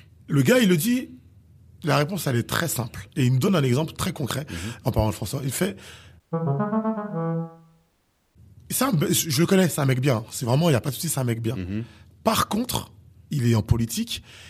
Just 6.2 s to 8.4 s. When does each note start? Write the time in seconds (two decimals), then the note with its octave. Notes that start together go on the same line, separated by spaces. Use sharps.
6.33 E3
6.46 C#3
6.59 G#3
6.72 A3
6.84 A3
6.96 G#3
7.09 E3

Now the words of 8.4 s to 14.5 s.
un- je le connais, c'est un mec bien, c'est vraiment, il y a pas de souci, c'est un mec bien. Par contre, il est en politique,